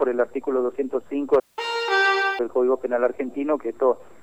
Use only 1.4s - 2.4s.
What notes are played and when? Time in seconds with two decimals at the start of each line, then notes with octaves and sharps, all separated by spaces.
1.58 A#4
1.90 G4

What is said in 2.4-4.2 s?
del Código Penal argentino, que esto